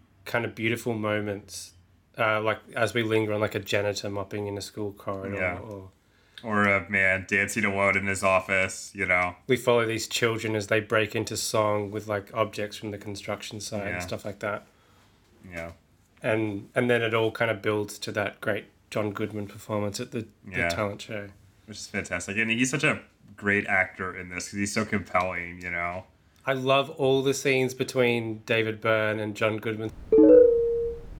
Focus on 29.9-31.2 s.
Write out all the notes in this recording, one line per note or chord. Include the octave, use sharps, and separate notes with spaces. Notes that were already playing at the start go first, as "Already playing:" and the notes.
A4
D#4
C#5
B4
A#4